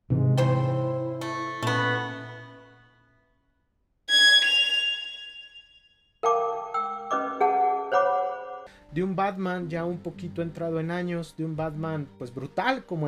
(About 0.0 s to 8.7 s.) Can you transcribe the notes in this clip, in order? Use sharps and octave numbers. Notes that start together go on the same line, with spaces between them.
G#2 C3 E3 G#3
C#3 E4 C5 G5
A3
A#2 A3 B3 C#4 C#6
G#6
F7
A#4 F5 G5 A5 D6
G5 E6
C#4 B4 D#5 D6
G#4 F#5 A5
C5 C#5 F#5 B5 D6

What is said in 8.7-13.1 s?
de un Batman ya un poquito entrado en años, de un Batman pues brutal como